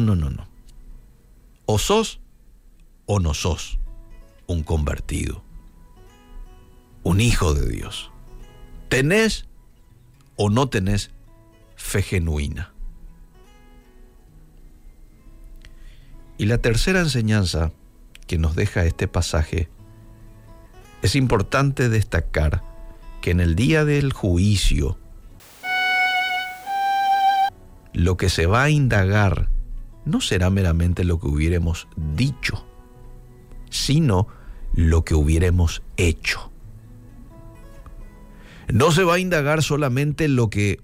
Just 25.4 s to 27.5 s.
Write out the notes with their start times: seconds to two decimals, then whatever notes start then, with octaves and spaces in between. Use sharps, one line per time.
25.66 F#5
26.68 G5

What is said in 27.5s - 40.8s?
lo que se va a indagar no será meramente lo que hubiéramos dicho, sino lo que hubiéramos hecho. No se va a indagar solamente lo que